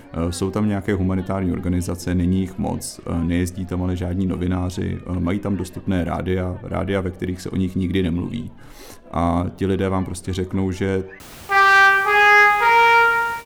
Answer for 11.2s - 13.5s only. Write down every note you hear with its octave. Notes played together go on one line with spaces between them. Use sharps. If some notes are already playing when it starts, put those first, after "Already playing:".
G4
G#4
A#4